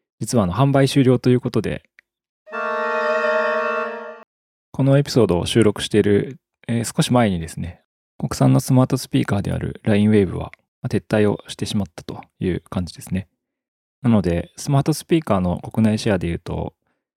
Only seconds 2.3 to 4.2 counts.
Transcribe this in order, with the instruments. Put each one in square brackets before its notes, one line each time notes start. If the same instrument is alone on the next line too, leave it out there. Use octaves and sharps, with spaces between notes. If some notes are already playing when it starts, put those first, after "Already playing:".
[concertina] A3 A#3 A5 [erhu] D#5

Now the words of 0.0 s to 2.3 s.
実はあの販売終了ということで、